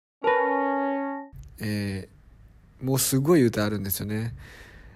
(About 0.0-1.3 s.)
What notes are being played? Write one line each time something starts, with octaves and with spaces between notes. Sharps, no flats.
C#4 A#4 B4 A5 A#6